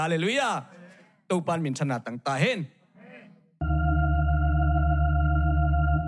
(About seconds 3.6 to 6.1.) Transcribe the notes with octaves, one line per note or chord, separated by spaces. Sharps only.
D2 D#3 F5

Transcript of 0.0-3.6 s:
Hallelujah. To pan min chana tang ta hen.